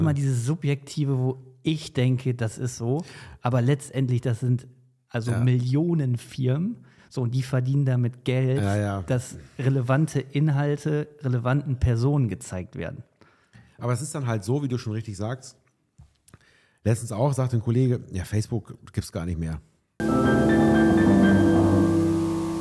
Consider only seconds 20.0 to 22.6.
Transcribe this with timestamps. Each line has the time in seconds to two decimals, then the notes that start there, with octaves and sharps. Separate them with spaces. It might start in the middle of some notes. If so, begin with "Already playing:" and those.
Already playing: D2 E3 G6
20.08 C3 E6
20.24 D2 G6
20.41 E3
20.49 A6
20.58 D2
20.74 E3 G6
20.89 G1
20.97 A6
21.06 G2
21.23 G1 G6
21.38 E3
21.55 G1
21.72 E3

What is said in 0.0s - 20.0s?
immer dieses Subjektive, wo ich denke, das ist so. Aber letztendlich, das sind also ja. Millionen Firmen so, und die verdienen damit Geld, ja, ja. dass relevante Inhalte relevanten Personen gezeigt werden. Aber es ist dann halt so, wie du schon richtig sagst. Letztens auch sagte ein Kollege, ja, Facebook gibt es gar nicht mehr.